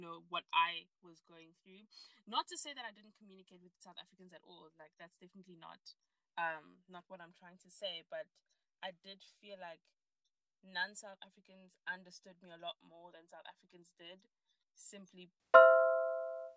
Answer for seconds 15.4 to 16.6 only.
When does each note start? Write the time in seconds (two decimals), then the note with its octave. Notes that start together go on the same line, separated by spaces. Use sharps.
15.54 C5 E5 C6 E6 F6